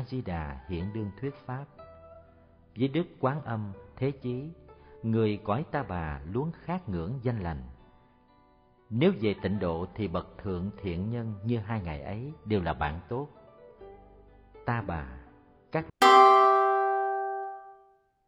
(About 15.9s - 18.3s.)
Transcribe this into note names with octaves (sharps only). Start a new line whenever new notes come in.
G4 E5 C6